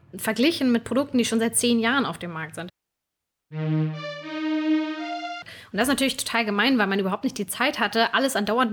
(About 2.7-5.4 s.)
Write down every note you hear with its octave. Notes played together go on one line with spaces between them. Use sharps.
D#3
D5
D#4
F5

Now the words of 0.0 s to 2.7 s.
verglichen mit Produkten, die schon seit zehn Jahren auf dem Markt sind.